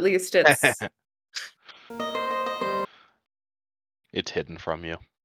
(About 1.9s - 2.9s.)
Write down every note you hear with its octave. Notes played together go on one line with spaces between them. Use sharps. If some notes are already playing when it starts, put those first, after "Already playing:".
Already playing: A#3
D#5
C5
D#5
D#5
G3 C5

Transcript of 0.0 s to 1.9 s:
least it's